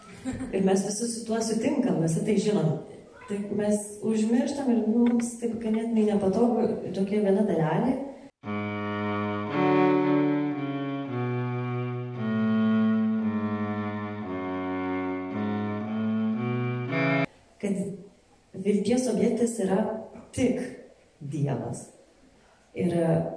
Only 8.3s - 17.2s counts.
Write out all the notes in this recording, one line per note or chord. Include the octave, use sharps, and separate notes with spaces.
G#2
D3 F#3
D3
C#3
B2
A2
G#2
F#2
G#2
A2
B2
C#3 E3